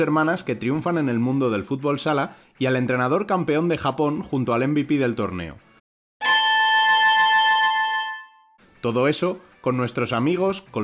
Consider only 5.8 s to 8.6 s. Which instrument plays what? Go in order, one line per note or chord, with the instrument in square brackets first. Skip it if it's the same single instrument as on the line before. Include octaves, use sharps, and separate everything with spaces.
[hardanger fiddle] A5 C6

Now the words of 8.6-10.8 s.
Todo eso con nuestros amigos, con